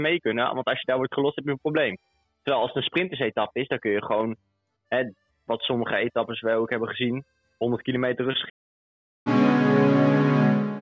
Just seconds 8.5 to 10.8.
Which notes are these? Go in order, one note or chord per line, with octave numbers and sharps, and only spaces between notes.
B2 D3 G#3 C#4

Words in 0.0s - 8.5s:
mee kunnen. Want als je daar wordt gelost, heb je een probleem. Terwijl als het een sprintersetappe is, dan kun je gewoon, hè, wat sommige etappes wij ook hebben gezien, 100 kilometer rustig